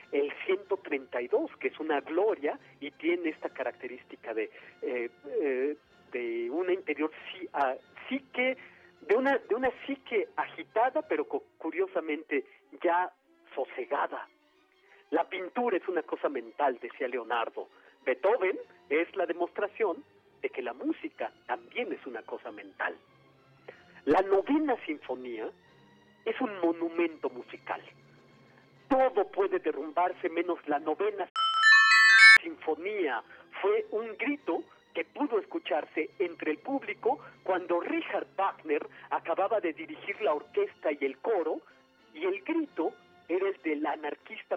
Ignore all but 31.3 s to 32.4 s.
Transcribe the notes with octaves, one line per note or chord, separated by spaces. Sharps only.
E6
E6
A6
C#6
C#6 B6
G6
A6 C#7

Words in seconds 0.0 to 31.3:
el 132, que es una gloria y tiene esta característica de, eh, eh, de una interior psique, de una, de una psique agitada, pero curiosamente ya sosegada. La pintura es una cosa mental, decía Leonardo. Beethoven es la demostración de que la música también es una cosa mental. La novena sinfonía es un monumento musical. Todo puede derrumbarse menos la novena